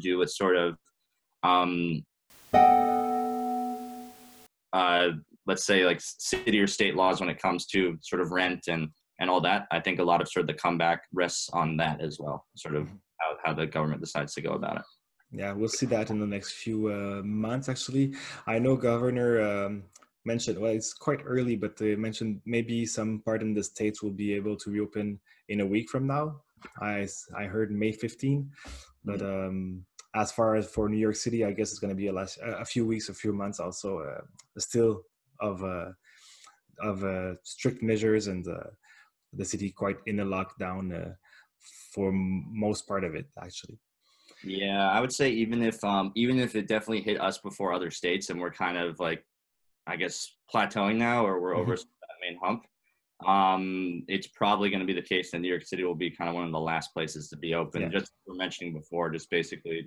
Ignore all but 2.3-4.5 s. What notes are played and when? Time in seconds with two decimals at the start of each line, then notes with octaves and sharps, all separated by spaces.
2.53 B3 A4 D#5 F#5 G5